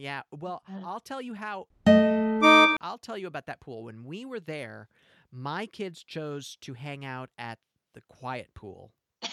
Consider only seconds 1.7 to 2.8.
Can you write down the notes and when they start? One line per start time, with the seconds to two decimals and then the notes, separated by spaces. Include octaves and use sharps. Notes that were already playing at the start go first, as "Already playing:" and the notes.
1.86 A3 D#5
2.42 D#4 D6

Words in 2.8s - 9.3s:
I'll tell you about that pool. When we were there, my kids chose to hang out at the quiet pool